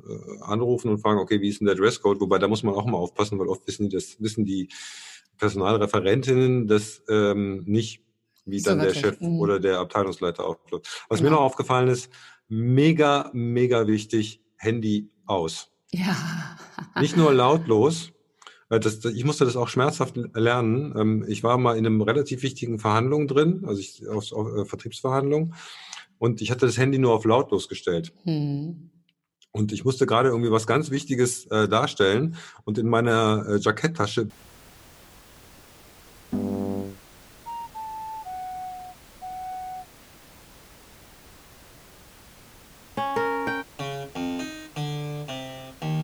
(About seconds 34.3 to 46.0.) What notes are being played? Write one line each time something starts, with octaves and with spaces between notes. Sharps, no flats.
G2 G#3 B3
A#5
A5
F#5
F#5
C#4
A#4
G5
C#3
F2
D#4
D3
C3
D#2